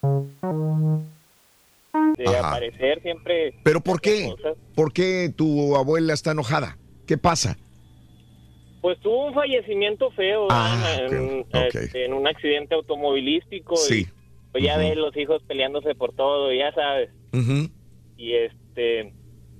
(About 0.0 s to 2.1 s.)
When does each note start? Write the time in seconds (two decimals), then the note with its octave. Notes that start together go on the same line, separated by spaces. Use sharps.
0.03 C#3
0.43 F#3
0.51 D#3
1.94 D#4